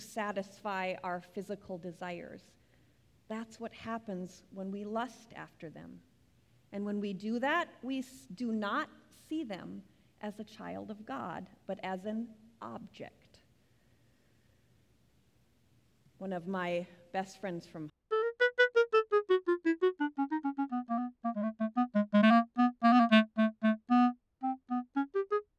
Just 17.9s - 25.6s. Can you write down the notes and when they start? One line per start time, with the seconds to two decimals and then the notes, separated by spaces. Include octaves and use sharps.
18.12 A4
18.23 A#4
18.41 B4
18.59 B4
18.76 A#4
18.94 A4
19.12 G#4
19.30 F#4
19.48 F4
19.66 E4
19.83 F#4
20.00 D4
20.18 C#4
20.31 D#4
20.44 C#4
20.58 C#4
20.72 B3
20.89 A#3
20.98 B3
21.24 A#3
21.36 G#3
21.43 A3
21.60 A3
21.77 B3
21.95 G#3
22.14 G#3
22.23 A3
22.31 A#3
22.58 B3
22.83 A#3
22.93 B3
23.00 A#3
23.11 A3
23.38 A3
23.63 A3
23.90 B3
24.43 C4
24.71 B3
24.96 C#4
25.15 G4
25.31 G#4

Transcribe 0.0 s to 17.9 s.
satisfy our physical desires. That's what happens when we lust after them. And when we do that, we do not see them as a child of God, but as an object. One of my best friends from